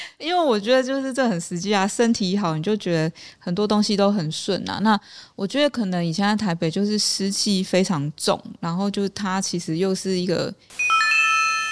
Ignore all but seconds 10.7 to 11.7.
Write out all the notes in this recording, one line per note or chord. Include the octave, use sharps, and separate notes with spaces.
D#7
E6
A6
E7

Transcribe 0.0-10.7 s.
因为我觉得就是这很实际啊，身体好你就觉得很多东西都很顺啊。那我觉得可能以前在台北就是湿气非常重，然后就是它其实又是一个。